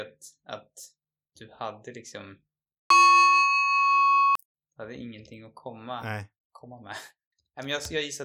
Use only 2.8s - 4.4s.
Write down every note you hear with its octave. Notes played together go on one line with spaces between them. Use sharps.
C#6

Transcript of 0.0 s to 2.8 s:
att, att du hade liksom...